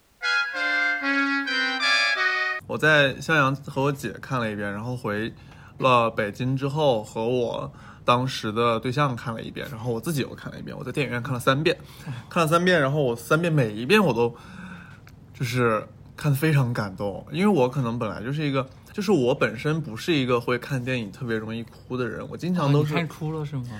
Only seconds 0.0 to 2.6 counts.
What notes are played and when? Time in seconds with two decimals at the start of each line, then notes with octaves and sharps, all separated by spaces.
0.23 B4 F5 G#5
0.54 D4 C5 F5
1.03 C#4
1.47 C4 B4 G5
1.80 C#5 D5 E5 F5 G#5 D6
2.16 F#4 D#5